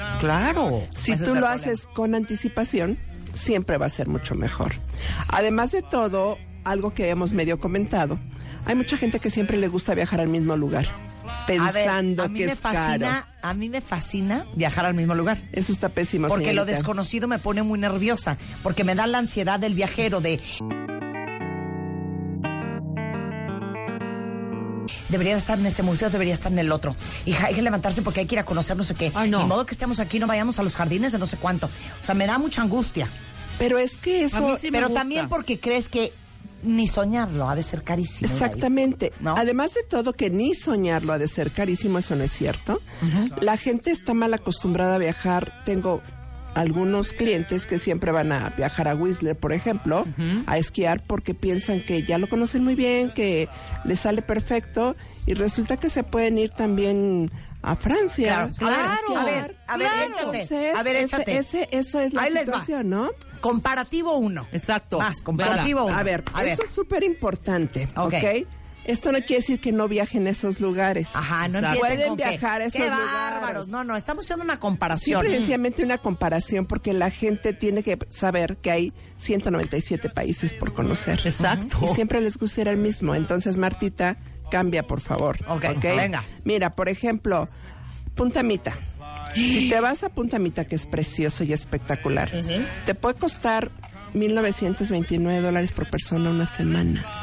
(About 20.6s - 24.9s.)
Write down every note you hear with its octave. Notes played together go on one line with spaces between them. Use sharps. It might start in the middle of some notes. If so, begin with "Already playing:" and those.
Already playing: A2
D4 F#4
D#4 G4
D4 F#4
D#4 G4
F#4 A4
F#2 D#3 F#4 A4
F#2 D#3 D#4 G4
G3 A#3
A3
G3 A#3
A3
A2 G3
G3
A3
G3 A#3
G3 A#3
A2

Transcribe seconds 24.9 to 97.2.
debería estar en este museo, debería estar en el otro. Y hay que levantarse porque hay que ir a conocer no sé qué. Ay, no. Ni modo que estemos aquí, no vayamos a los jardines de no sé cuánto. O sea, me da mucha angustia. Pero es que eso... A mí sí me Pero gusta. también porque crees que ni soñarlo ha de ser carísimo. Exactamente. ¿No? Además de todo, que ni soñarlo ha de ser carísimo, eso no es cierto. La gente está mal acostumbrada a viajar. Tengo algunos clientes que siempre van a viajar a Whistler, por ejemplo, a esquiar porque piensan que ya lo conocen muy bien, que les sale perfecto y resulta que se pueden ir también a Francia. Claro, Claro. A ver, a ver, Claro. échate. Entonces, a ver, ese- échate. ese- eso es la Ahí situación, ¿no? Comparativo uno. Exacto. Más, comparativo uno. A ver, a ver. eso es súper importante, Ok. ¿ok? Esto no quiere decir que no viajen a esos lugares. Ajá, no empiecen Pueden con que, viajar a esos ¡Qué lugares. bárbaros! No, no, estamos haciendo una comparación. Simple y sencillamente una comparación porque la gente tiene que saber que hay 197 países por conocer. Exacto. Y siempre les gusta ir al mismo. Entonces, Martita, cambia, por favor. Ok, venga. Mira, por ejemplo, Punta Mita. Si te vas a Punta Mita, que es precioso y espectacular, te puede costar 1.929 dólares por persona una semana.